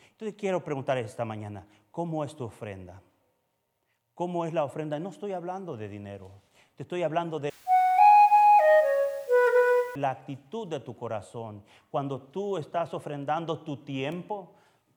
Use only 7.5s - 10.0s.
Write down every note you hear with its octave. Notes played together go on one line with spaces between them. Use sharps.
F#5
G#5
G#5
D#5
C#5
B4
A#4
B4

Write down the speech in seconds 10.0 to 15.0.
la actitud de tu corazón. Cuando tú estás ofrendando tu tiempo